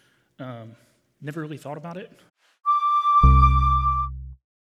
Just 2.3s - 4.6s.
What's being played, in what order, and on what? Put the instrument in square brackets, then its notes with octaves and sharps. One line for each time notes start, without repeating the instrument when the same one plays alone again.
[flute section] D6
[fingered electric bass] C2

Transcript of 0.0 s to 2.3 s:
Um, never really thought about it.